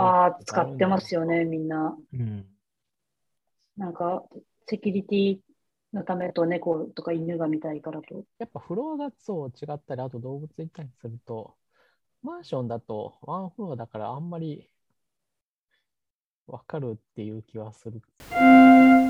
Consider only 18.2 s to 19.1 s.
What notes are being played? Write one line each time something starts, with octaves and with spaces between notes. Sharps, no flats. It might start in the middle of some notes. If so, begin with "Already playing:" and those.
C4 F5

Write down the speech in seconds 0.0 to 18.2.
ああ、使ってますよね、みんな。うん。なんか、セキュリティのためと猫とか犬が見たいからと。やっぱフロアがそう違ったり、あと動物いたりすると、マンションだとワンフロアだからあんまりわかるっていう気はする